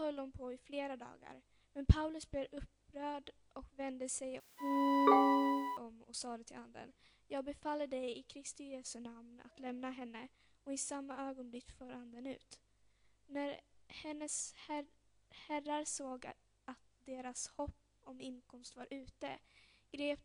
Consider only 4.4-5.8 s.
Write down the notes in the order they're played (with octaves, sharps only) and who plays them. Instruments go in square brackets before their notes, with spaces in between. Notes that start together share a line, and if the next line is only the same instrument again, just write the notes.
[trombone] C#4 [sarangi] B5
[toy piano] G#4 G5